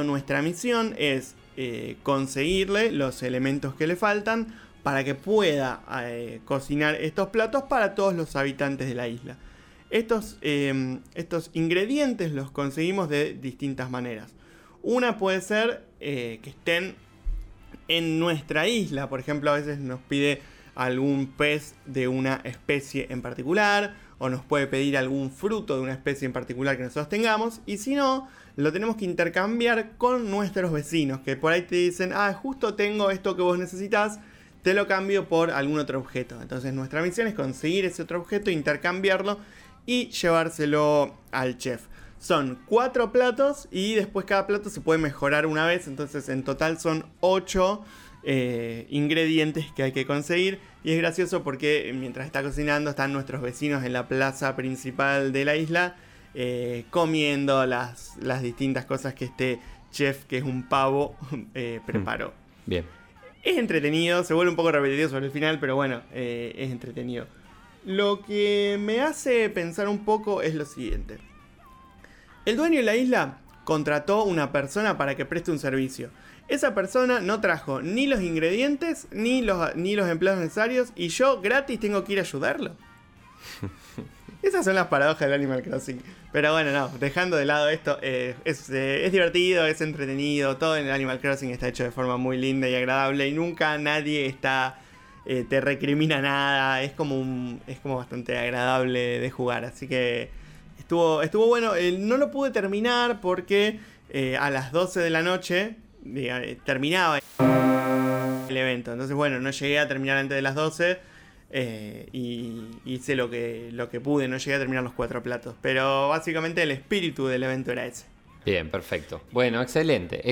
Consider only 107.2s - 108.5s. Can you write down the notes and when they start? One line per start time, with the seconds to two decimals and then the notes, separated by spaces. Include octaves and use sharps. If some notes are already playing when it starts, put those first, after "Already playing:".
107.39 C3 D#5